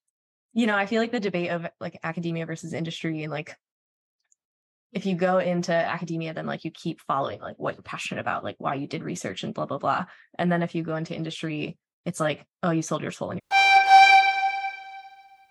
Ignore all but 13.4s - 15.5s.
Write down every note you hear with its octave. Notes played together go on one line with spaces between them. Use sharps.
G5
G5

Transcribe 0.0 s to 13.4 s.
you know, I feel like the debate of like academia versus industry and like if you go into academia then like you keep following like what you're passionate about, like why you did research and blah blah blah. And then if you go into industry, it's like, oh, you sold your soul and